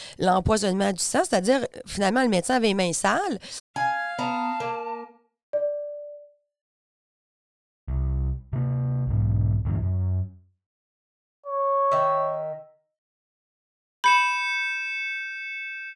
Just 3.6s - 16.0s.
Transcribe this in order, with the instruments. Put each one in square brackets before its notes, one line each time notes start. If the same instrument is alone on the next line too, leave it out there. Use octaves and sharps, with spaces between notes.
[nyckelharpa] F5 [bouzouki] G#5
[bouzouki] B3 A#5 [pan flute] A5
[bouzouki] A#3
[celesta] D5
[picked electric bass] C2
C3 A#3
B1 G#2
D2 G2 A#2 E3
F#2
[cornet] C#5
[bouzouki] D#3 E5
[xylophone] B5 [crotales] G6 C#7 E7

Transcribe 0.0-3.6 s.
l'empoisonnement du sang, c'est-à-dire finalement le médecin avait les mains sales,